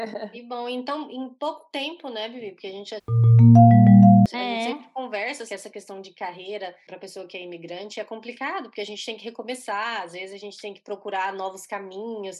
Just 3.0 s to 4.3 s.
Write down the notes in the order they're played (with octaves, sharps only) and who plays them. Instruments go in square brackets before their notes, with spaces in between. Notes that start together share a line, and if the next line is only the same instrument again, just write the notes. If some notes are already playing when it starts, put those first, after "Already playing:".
[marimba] A#2
A#2
A#3
F5
G3
G3
F5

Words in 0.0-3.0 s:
que bom. Então, em pouco tempo, né, Vivi? Porque a gente, a, é.